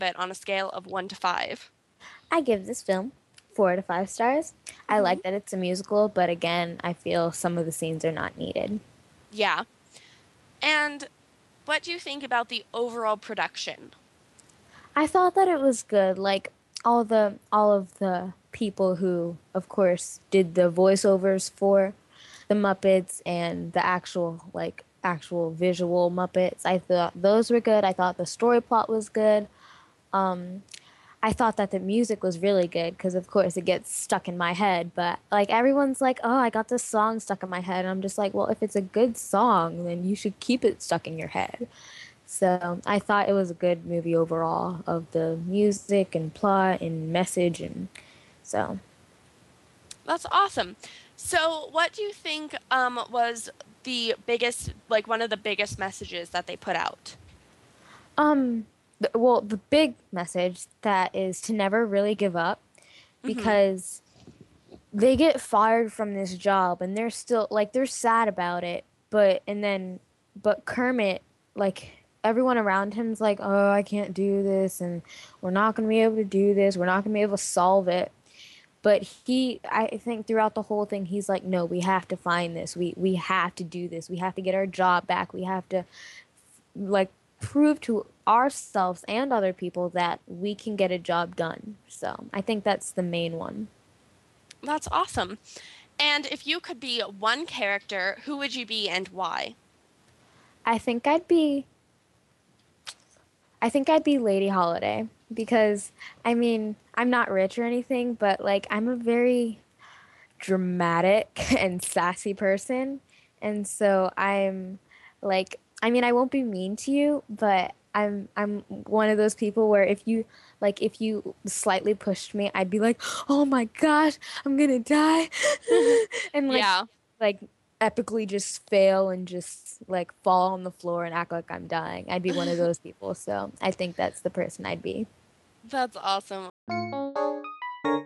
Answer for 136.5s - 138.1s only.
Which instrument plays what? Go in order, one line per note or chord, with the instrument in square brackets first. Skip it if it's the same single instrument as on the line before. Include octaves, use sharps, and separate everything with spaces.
[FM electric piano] A2 F4 C#7
C#4
D4 G#4 C#5
D#6
B5
D3 A#4 C#5 G#5 A#6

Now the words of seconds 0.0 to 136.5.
it on a scale of 1 to 5? I give this film four to five stars. I mm-hmm. like that it's a musical, but again, I feel some of the scenes are not needed. Yeah. And what do you think about the overall production? I thought that it was good. Like all the all of the people who, of course, did the voiceovers for the Muppets and the actual like actual visual Muppets. I thought those were good. I thought the story plot was good. Um, I thought that the music was really good because, of course, it gets stuck in my head. But like everyone's like, "Oh, I got this song stuck in my head," and I'm just like, "Well, if it's a good song, then you should keep it stuck in your head." So I thought it was a good movie overall of the music and plot and message and so That's awesome. So, what do you think um, was the biggest, like one of the biggest messages that they put out? um th- well the big message that is to never really give up because they get fired from this job and they're still like they're sad about it but and then but Kermit like everyone around him's like oh I can't do this and we're not going to be able to do this. We're not going to be able to solve it. But he i think throughout the whole thing he's like no we have to find this. We we have to do this. We have to get our job back. We have to like prove to ourselves and other people that we can get a job done. So i think that's the main one. That's awesome. And if you could be one character, who would you be and why? i think i'd be i think i'd be lady holiday because i mean i'm not rich or anything but like i'm a very dramatic and sassy person and so i'm like i mean i won't be mean to you but I'm I'm one of those people where if you like if you slightly pushed me, I'd be like, "Oh my gosh, I'm gonna die," and like yeah. like epically just fail and just like fall on the floor and act like I'm dying. I'd be one of those people. So I think that's the person I'd be. That's awesome.